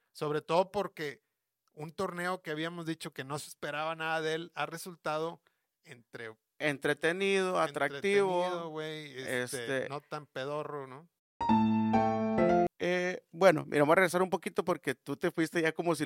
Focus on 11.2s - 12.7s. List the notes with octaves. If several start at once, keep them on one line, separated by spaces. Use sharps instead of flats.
A#5
A2 A5
A3 G5
F3 E5
F5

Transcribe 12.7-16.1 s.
Eh, bueno, mira, vamos a regresar un poquito porque tú te fuiste ya como si